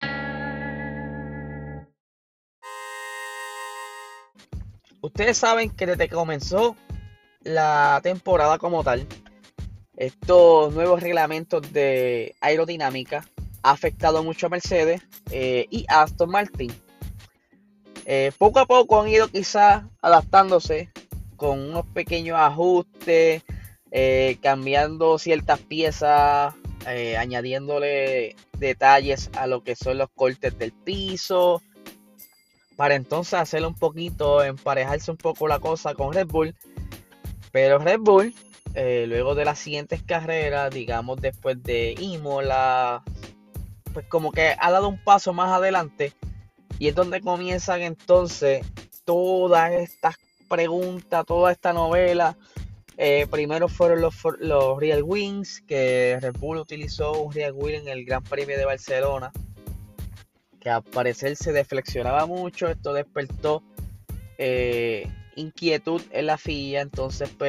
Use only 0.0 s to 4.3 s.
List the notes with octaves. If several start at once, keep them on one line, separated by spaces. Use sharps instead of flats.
D2 C#4
G#4 C5 A#5